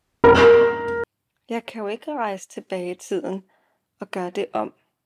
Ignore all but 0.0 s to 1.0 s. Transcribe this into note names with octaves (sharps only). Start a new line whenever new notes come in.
A#4